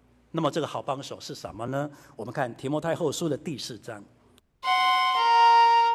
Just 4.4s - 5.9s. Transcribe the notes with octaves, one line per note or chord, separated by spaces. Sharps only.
F#5 C6
A#4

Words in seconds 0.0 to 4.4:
那么这个好帮手是什么呢？我们看提摩太后书的第四章，